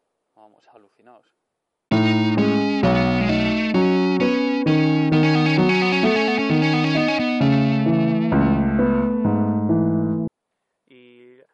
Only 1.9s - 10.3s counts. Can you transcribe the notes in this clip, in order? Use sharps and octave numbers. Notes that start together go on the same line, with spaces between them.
A2 D#4
G#3 C#4
B1 B3
G#3
A3 D#4
F#3 C#4
B3 C#4
D#3 C#4
D#3 B3
C#4
B3
C#4
F#3 B3
C#4
B3
C#4
A3 B3
C#4
B3
C#4
D#3 B3
C#4
B3
C#4
B3 D#4
C#4
B3
C#3 A3
E3
C#2
B3
G#2
E3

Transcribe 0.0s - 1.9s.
vamos, alucinados.